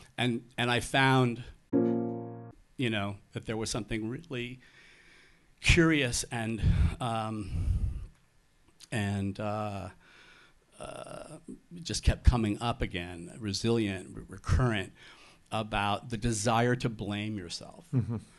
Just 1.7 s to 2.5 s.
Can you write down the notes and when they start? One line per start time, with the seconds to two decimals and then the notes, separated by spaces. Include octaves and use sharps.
1.72 A#2 F3 A#3 C#4